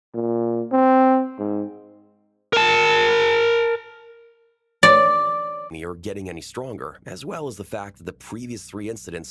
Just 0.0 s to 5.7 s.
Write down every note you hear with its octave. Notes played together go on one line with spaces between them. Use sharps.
A#2
C4
G#2
A#4 A5
D5